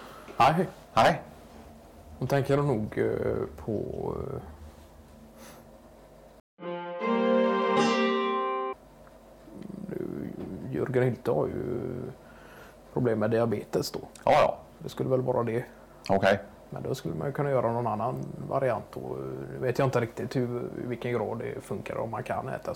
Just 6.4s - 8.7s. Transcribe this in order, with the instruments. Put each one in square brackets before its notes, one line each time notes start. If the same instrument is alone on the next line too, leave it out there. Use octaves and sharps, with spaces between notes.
[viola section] F3
G3 A#3 C5
[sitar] C4 G4